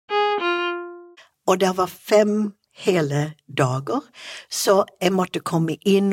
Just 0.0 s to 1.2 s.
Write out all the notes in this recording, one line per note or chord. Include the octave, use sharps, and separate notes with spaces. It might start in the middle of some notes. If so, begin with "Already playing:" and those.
G#4
F4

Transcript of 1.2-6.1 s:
og det var fem hele dager, så jeg måtte komme inn